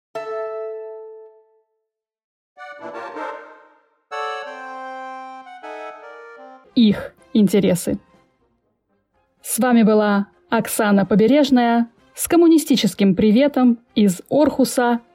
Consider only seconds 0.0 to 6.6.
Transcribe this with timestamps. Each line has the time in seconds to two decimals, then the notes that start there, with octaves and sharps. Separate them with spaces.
0.15 A4 E5
2.58 D5 F#5
2.80 A#2 E3 D4 E4
2.93 F4 G4 A#4 C#5 A5
3.15 D4 D#4 A4 A#4 C5
4.12 A4 C#5 D5 F#5 E6
4.46 C4 C5 G5
5.46 F#5
5.63 D#4 A4 E5 F#5 G#5
6.02 A#4 D5
6.38 C4